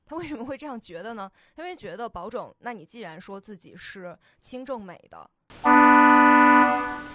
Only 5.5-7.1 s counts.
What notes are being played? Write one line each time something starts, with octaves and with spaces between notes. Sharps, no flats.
B3 D4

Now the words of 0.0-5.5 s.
她为什么会这样觉得呢？因为觉得宝冢，那你既然说自己是清正美的，